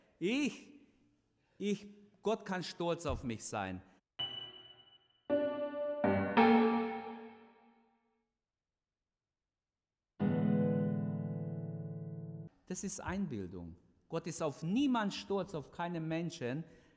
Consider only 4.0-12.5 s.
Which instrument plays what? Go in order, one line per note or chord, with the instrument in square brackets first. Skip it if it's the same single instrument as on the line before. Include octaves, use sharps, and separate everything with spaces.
[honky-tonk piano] F#7
D4
G2
[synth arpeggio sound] A#3 A4 G5 G#5
[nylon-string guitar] A2 D3 E3 G#3 B3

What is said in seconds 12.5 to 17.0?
Das ist Einbildung. Gott ist auf niemand stolz, auf keinen Menschen,